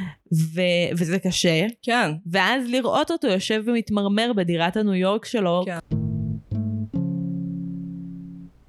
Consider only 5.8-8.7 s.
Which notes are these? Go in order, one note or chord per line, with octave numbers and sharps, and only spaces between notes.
G1 A2 D#3 A3
G#2 G#3 A3
C#3 F3 C#4